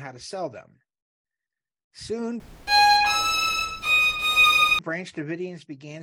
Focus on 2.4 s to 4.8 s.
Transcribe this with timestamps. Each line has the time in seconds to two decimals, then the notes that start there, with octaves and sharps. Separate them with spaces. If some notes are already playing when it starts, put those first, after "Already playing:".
2.69 G#5
3.07 E6
3.84 D#6
4.21 D#6